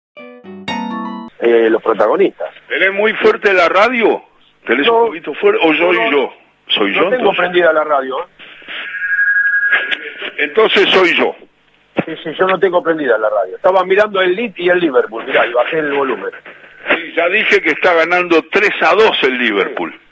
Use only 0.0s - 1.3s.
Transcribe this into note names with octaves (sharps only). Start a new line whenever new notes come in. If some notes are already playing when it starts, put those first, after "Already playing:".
B3 D5
G2 F#4
G3 A#3 C4 B4 D#5 F5 A5 A#5
E4 C#6 A6
B5